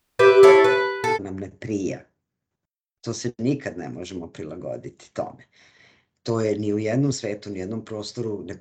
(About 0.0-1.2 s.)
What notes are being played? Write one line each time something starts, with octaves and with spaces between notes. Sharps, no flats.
G4 B4 E5
E4 A4 C#5
B4
A4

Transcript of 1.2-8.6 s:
nam ne prija. To se nikad ne možemo prilagoditi tome. To je ni u jednom svetu, ni u jednom prostoru ne